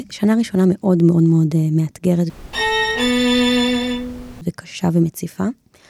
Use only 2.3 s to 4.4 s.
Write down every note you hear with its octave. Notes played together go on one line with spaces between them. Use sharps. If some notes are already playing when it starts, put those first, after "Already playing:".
A4 A#6
B3 A6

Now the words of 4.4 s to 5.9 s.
וקשה ומציפה.